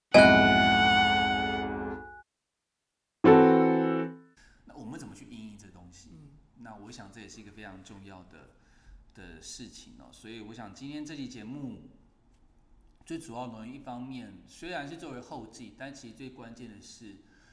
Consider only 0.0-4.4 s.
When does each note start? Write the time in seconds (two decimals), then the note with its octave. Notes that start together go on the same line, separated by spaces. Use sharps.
0.14 B1 F2 G#2 E4 D#5 F#5 G#5 F#6
3.24 E3 C4 F#4 A4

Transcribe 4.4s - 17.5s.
那我们怎么去应应这东西？嗯那我想这也是一个非常重要的的事情哦。所以我想今天这期节目最主要的一方面，虽然是作为后记，但其实最关键的是